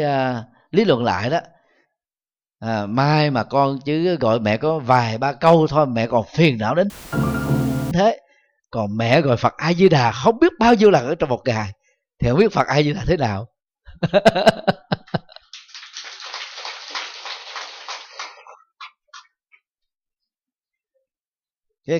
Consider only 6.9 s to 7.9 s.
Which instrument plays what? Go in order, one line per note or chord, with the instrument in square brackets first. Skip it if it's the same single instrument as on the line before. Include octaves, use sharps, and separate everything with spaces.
[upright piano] D2 C3 F3 A3 F6
D6
F6
D2 C3 F3 A3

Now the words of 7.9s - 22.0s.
thế. Còn mẹ gọi phật a di đà không biết bao nhiêu lần ở trong một ngày. Thì không biết phật a di đà thế nào. cái